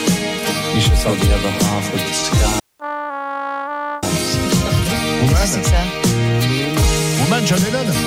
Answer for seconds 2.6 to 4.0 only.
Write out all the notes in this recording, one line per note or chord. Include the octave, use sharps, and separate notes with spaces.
D4
C#4
D4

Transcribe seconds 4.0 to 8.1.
C'est ça? Woman, John Lennon.